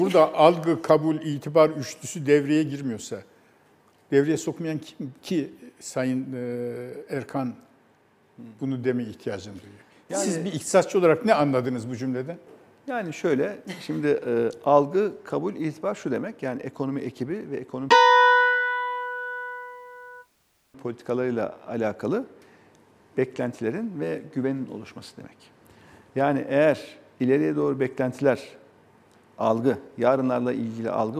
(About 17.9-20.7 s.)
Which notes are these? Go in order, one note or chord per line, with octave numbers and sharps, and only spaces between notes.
B4 A#5